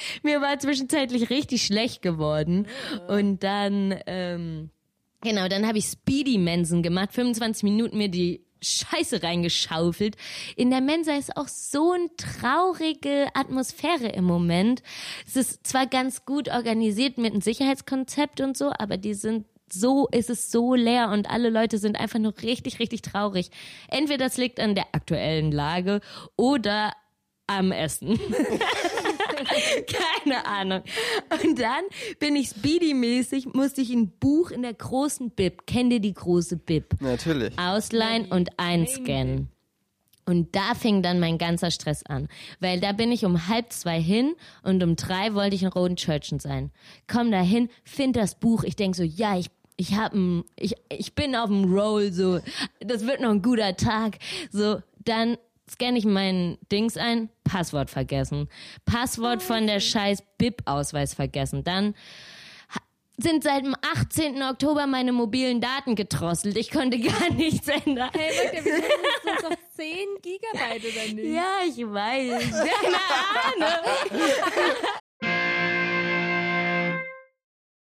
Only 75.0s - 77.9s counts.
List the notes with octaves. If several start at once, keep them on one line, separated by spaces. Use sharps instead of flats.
F3 A#3 C5